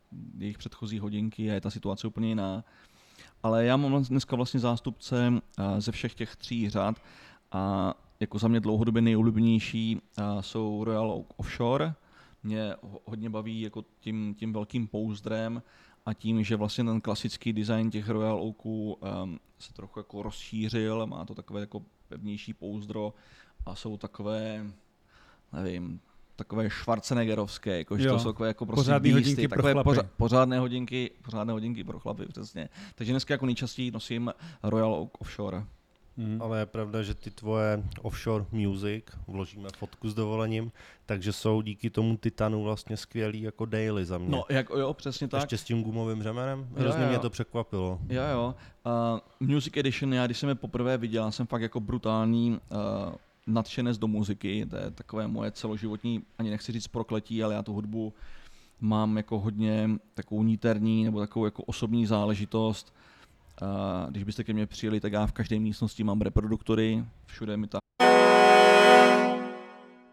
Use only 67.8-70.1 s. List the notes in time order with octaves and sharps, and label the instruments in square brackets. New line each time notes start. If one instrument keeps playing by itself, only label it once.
[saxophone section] F#3 G#3 B3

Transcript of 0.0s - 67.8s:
jejich předchozí hodinky a je ta situace úplně jiná. Ale já mám dneska vlastně zástupce eh, ze všech těch tří řad a jako za mě dlouhodobě nejoblíbenější eh, jsou Royal Oak Offshore. Mě hodně baví jako tím, tím velkým pouzdrem a tím, že vlastně ten klasický design těch Royal Oaků um, se trochu jako rozšířil, má to takové jako pevnější pouzdro a jsou takové, nevím, takové Schwarzeneggerovské, jako, že to jsou takové jako prostě pořádné hodinky takové pro pořa- pořádné hodinky, pořádné hodinky pro chlapy, přesně. Takže dneska jako nejčastěji nosím Royal Offshore. Mm. Ale je pravda, že ty tvoje offshore music, vložíme fotku s dovolením, takže jsou díky tomu Titanu vlastně skvělý jako daily za mě. No, jak, jo, přesně tak. Ještě s tím gumovým řemenem, hrozně mě to překvapilo. Jo, jo. Uh, music Edition, já když jsem je poprvé viděl, jsem fakt jako brutální uh, nadšenec do muziky, to je takové moje celoživotní, ani nechci říct prokletí, ale já tu hudbu mám jako hodně takovou níterní nebo takovou jako osobní záležitost. Když byste ke mně přijeli, tak já v každé místnosti mám reproduktory, všude mi ta